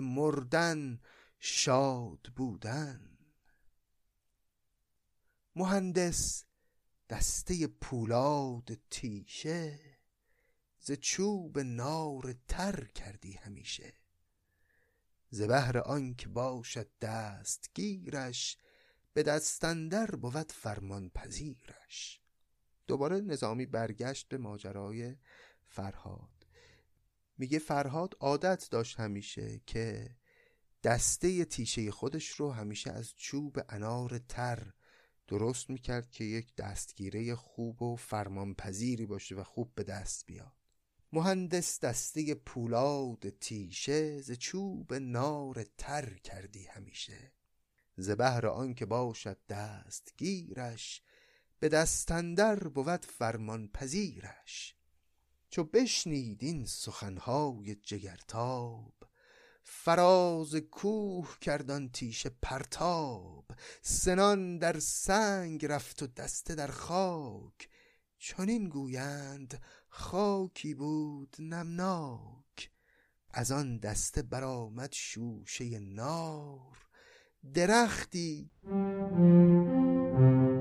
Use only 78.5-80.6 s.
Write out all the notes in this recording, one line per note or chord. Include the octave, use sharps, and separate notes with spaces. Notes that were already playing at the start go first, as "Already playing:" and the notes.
G3
F3
C4
C3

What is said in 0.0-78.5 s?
مردن شاد بودن. مهندس دسته پولاد تیشه ز چوب نار تر کردی همیشه. ز بهر آنک باشد دستگیرش به دستندر بود فرمان پذیرش. دوباره نظامی برگشت به ماجرای فرهاد. میگه فرهاد عادت داشت همیشه که دسته تیشه خودش رو همیشه از چوب انار تر درست می‌کرد که یک دستگیره خوب و فرمانپذیری باشه و خوب به دست بیاد. مهندس دسته پولاد تیشه ز چوب نار تر کردی همیشه. ز بهر آن که باشد دستگیرش به دستندر بود فرمان پذیرش. چو بشنید این سخنهای جگرتاب فراز کوه کردان تیشه پرتاب. سنان در سنگ رفت و دسته در خاک. چنین گویند خاکی بود نمناک. از آن دسته برآمد شوشه نار. درختی